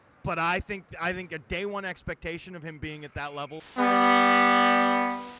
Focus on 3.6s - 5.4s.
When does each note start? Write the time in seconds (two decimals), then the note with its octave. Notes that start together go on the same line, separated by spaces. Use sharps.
3.78 G3 B3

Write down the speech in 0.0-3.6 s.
but I think I think a day one expectation of him being at that level